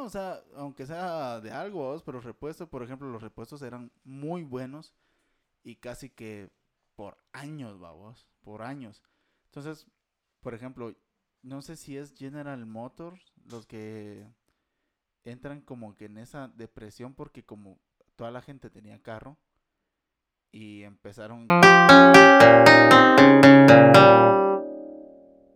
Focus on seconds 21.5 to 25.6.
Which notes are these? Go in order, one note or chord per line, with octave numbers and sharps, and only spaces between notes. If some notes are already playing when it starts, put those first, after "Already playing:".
Already playing: F3
G4
C#4
G4
A#2
D#4
C4
C#3
C#3
A#2
G3